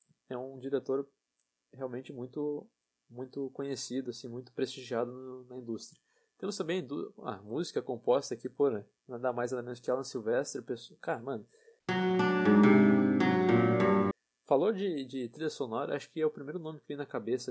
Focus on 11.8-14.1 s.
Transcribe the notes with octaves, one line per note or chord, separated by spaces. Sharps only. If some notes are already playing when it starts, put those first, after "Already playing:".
F#3
D4
G#2
C3
F#3
A#2
G2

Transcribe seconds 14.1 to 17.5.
falou de, de trilha sonora, acho que é o primeiro nome que vem na cabeça